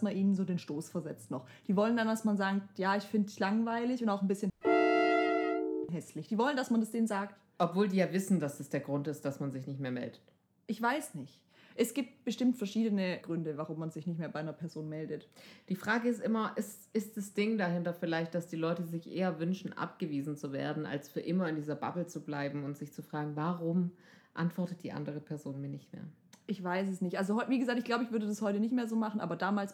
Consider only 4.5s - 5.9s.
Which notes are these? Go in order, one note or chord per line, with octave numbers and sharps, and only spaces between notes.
D#4 F#4 A4 E5 F5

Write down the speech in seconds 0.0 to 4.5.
man ihnen so den Stoß versetzt noch. Die wollen dann, dass man sagt, ja, ich finde dich langweilig und auch ein bisschen